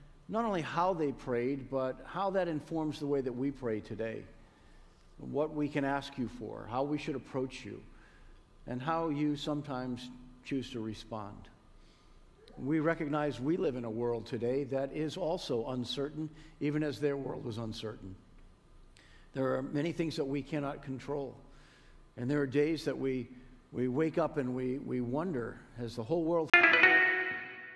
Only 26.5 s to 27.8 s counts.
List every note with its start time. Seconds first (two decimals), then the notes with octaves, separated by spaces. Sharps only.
26.54 F4
26.63 E4
26.73 B4
26.83 F#4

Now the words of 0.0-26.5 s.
not only how they prayed, but how that informs the way that we pray today. What we can ask you for, how we should approach you, and how you sometimes choose to respond. We recognize we live in a world today that is also uncertain, even as their world was uncertain. There are many things that we cannot control. And there are days that we, we wake up and we, we wonder has the whole world